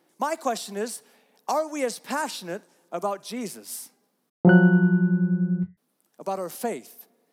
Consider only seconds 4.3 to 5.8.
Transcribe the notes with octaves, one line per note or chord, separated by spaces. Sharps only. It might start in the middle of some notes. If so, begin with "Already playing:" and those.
F3 F#3 F#6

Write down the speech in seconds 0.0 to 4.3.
My question is are we as passionate about Jesus,